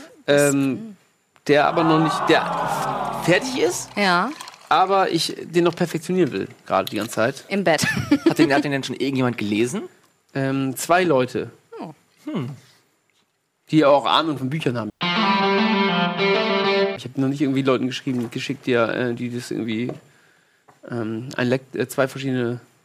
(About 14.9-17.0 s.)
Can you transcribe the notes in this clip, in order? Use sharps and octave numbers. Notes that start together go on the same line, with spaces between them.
F3
A3
G3
G3
A3
G3
F3
G3
A3
G3
G3